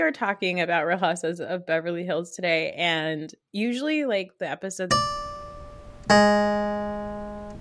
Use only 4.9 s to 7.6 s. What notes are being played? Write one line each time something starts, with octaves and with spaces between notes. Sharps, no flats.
D5
G#3